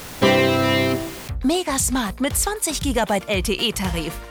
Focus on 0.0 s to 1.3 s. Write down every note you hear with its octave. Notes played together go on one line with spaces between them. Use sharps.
G2 C3 C4 E4 G4 B5